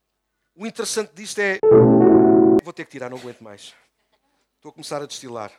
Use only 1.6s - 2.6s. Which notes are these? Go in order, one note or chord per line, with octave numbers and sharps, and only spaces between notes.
A4
B2 A3 C#4 E4 G4
F#4
E4